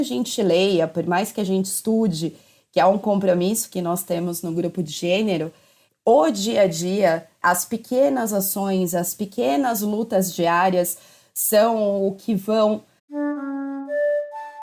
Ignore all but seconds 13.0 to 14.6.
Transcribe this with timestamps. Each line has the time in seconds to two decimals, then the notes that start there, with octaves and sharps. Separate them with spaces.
13.11 D4
13.35 C#4
13.87 D5
14.33 A5